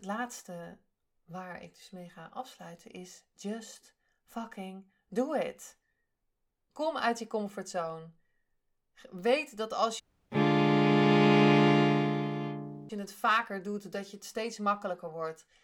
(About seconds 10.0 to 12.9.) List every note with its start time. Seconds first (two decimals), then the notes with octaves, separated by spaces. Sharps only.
10.33 D3 G#3 F4